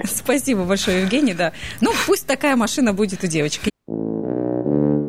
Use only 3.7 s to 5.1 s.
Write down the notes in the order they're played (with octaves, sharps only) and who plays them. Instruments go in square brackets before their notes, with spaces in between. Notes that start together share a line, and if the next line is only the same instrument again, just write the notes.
[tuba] A1
B1
D2